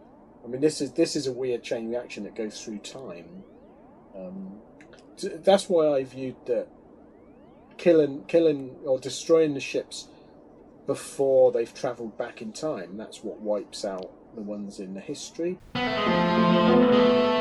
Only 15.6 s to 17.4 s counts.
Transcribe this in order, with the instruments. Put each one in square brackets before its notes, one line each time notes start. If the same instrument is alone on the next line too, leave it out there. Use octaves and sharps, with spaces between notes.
[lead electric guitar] B3
A3
G#3
[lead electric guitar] F3 [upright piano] A3
[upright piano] A3
B3
[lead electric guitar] G#3
A3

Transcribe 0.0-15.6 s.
I mean, this is this is a weird chain reaction that goes through time. Um, that's why I viewed that killing, killing or destroying the ships before they've travelled back in time. That's what wipes out the ones in the history.